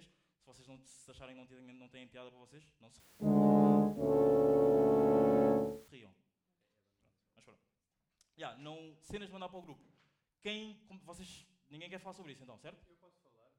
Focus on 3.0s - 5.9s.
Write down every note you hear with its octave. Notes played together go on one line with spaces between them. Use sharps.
D2 D3 D#3 G#3
D2 A#2 A3 C#4 A4 C#5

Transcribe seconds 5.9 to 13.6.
riam. Pronto, mas pronto. Yeah, não, cenas de mandar para o grupo. Quem, como vocês, ninguém quer falar sobre isso então, certo? Eu posso falar.